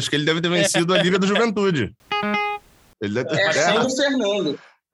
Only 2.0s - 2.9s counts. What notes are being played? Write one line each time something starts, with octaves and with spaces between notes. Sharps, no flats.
G#4
G#3
G#4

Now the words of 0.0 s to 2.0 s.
Acho que ele deve ter vencido a Liga do Juventude.